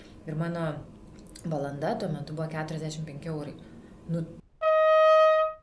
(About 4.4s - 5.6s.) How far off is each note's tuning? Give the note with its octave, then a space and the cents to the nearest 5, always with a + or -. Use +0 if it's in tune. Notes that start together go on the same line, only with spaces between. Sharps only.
D#5 +20